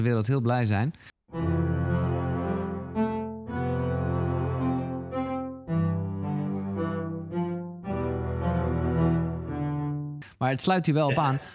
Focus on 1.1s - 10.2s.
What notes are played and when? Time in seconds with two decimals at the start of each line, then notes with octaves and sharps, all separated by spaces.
1.32 F2 C3 E3
1.87 F3
2.41 G3
2.95 A3
3.49 F2 C3 B3
4.59 C4
5.13 C4
5.67 G2 E3
6.22 D3
6.76 E3
7.30 F3
7.85 E2 B2 G3
8.40 F3
8.94 E3
9.49 D3